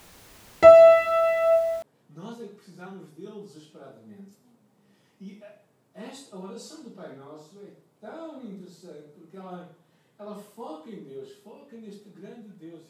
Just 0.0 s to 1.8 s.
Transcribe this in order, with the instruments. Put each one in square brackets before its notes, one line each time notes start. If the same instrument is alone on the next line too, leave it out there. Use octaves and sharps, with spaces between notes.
[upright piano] E5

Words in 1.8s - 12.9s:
Nós é que precisamos dele desesperadamente. E esta oração do Pai Nosso é tão interessante porque ela, ela foca em Deus, foca neste grande Deus.